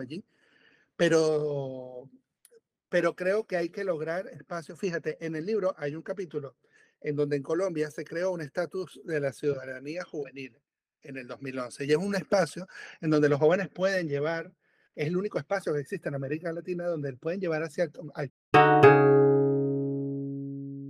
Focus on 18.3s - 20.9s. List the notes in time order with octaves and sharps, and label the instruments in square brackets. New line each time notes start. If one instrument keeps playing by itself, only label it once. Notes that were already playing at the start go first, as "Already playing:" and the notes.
[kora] D3 D#4 F#4
C#3 G#4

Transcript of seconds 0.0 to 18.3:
allí. Pero pero creo que hay que lograr espacio. Fíjate, en el libro hay un capítulo en donde en Colombia se creó un estatus de la ciudadanía juvenil en el 2011 y es un espacio en donde los jóvenes pueden llevar, es el único espacio que existe en América Latina donde pueden llevar hacia el, al